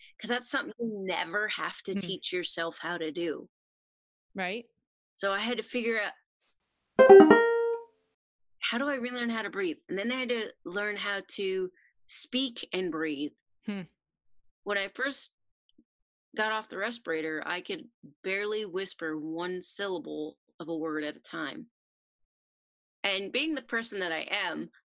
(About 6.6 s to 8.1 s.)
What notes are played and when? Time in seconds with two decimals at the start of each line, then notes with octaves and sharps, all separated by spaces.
6.99 C5
7.09 G4
7.20 D#4
7.30 A#4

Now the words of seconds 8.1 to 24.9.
how do I relearn how to breathe? And then I had to learn how to speak and breathe. Hmm. When I first got off the respirator, I could barely whisper one syllable of a word at a time. And being the person that I am,